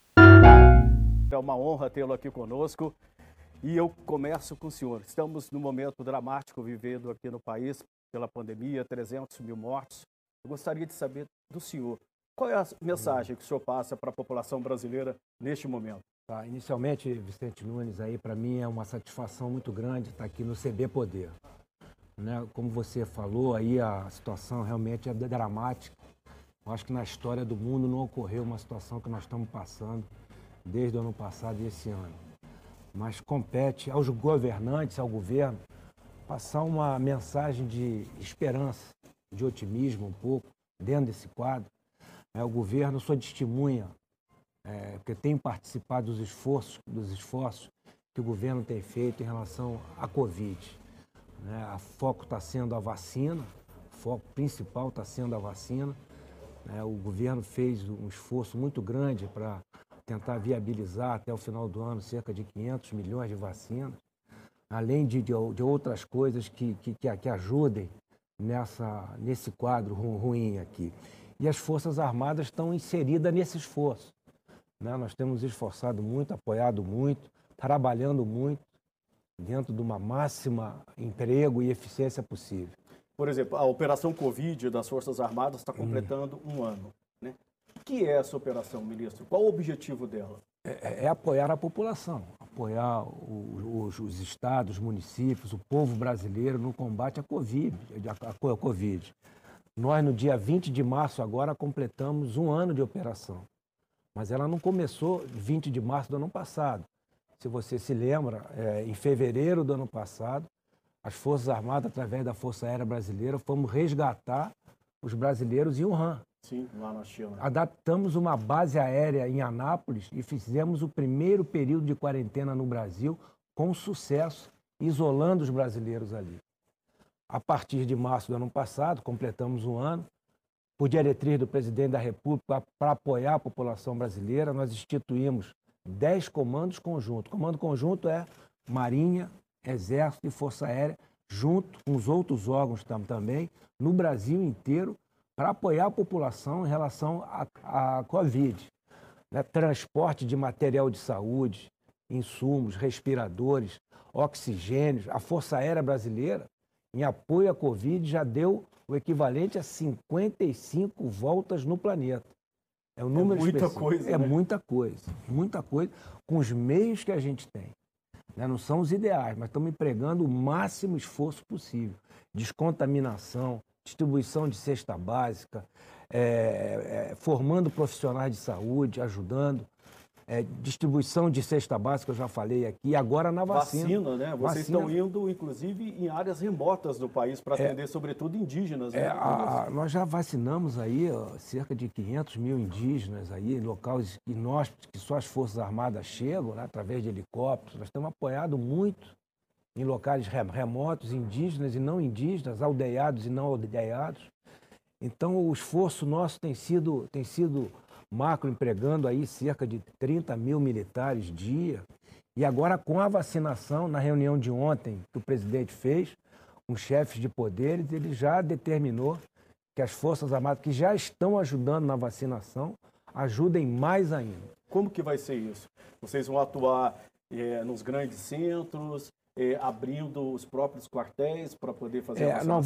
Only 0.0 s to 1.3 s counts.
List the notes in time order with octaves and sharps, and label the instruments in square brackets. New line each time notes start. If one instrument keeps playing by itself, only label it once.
[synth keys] G2 E4 F#4 F6 A6
B1 B2 F5 F#5 G#5
A1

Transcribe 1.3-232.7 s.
É uma honra tê-lo aqui conosco. E eu começo com o senhor. Estamos num momento dramático vivendo aqui no país pela pandemia, 300 mil mortos. Eu gostaria de saber do senhor, qual é a mensagem que o senhor passa para a população brasileira neste momento? Tá, inicialmente, Vicente Nunes, aí para mim é uma satisfação muito grande estar aqui no CB Poder. Né? Como você falou, aí a situação realmente é dramática. Eu acho que na história do mundo não ocorreu uma situação que nós estamos passando desde o ano passado e esse ano. Mas compete aos governantes, ao governo, passar uma mensagem de esperança, de otimismo um pouco, dentro desse quadro. É, o governo só testemunha, é, porque tem participado dos esforços, dos esforços que o governo tem feito em relação à Covid. Né? A foco está sendo a vacina, o foco principal está sendo a vacina. É, o governo fez um esforço muito grande para tentar viabilizar até o final do ano cerca de 500 milhões de vacinas além de, de, de outras coisas que, que, que, ajudem nessa, nesse quadro ruim aqui. E as Forças Armadas estão inseridas nesse esforço. Né? Nós temos esforçado muito, apoiado muito, trabalhando muito dentro de uma máxima emprego e eficiência possível. Por exemplo, a Operação Covid das Forças Armadas está completando hum. um ano. Né? O que é essa operação, ministro? Qual o objetivo dela? É, é, é apoiar a população, apoiar os, os, estados, os municípios, o povo brasileiro no combate à Covid, à Covid. Nós, no dia 20 de março, agora completamos um ano de operação. Mas ela não começou 20 de março do ano passado. Se você se lembra, é, em fevereiro do ano passado, as Forças Armadas, através da Força Aérea Brasileira, fomos resgatar os brasileiros em Wuhan. Sim, lá na China. Adaptamos uma base aérea em Anápolis e fizemos o primeiro período de quarentena no Brasil com sucesso, isolando os brasileiros ali. A partir de março do ano passado, completamos um ano, por diretriz do presidente da República, para apoiar a população brasileira, nós instituímos 10 comandos conjuntos. Comando conjunto é Marinha, Exército e Força Aérea, junto com os outros órgãos também, no Brasil inteiro, para apoiar a população em relação à, Covid. Né? Transporte de material de saúde, insumos, respiradores, oxigênios. A Força Aérea Brasileira, em apoio à Covid, já deu o equivalente a 55 voltas no planeta. É, um número é muita específico. coisa. É né? muita coisa, muita coisa, com os meios que a gente tem. Né? Não são os ideais, mas estamos empregando o máximo esforço possível. Descontaminação, distribuição de cesta básica, é, é, formando profissionais de saúde, ajudando. É, distribuição de cesta básica, eu já falei aqui, agora na vacina. Vacina, né? Vocês vacina. estão indo, inclusive, em áreas remotas do país para é. atender, sobretudo, indígenas. Né? É, a, a, nós já vacinamos aí ó, cerca de 500 mil indígenas aí, em locais inóspitos que só as Forças Armadas chegam, né, através de helicópteros. Nós temos apoiado muito em locais remotos, indígenas e não indígenas, aldeiados e não aldeiados. Então, o esforço nosso tem sido, tem sido macro, empregando aí cerca de 30 mil militares dia. E agora, com a vacinação, na reunião de ontem que o presidente fez, com chefes de poderes, ele já determinou que as Forças Armadas, que já estão ajudando na vacinação, ajudem mais ainda. Como que vai ser isso? Vocês vão atuar é, nos grandes centros, é, abrindo os próprios quartéis para poder fazer é, a nós